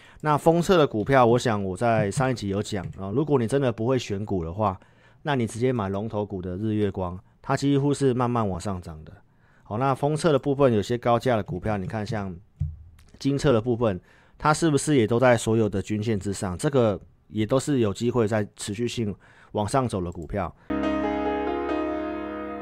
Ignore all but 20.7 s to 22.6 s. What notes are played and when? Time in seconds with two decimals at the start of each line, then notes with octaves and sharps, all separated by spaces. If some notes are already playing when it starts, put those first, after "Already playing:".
Already playing: C#2 C#3 D#4
20.83 D#4
21.03 G#4
21.25 G#4
21.47 F4
21.69 D#4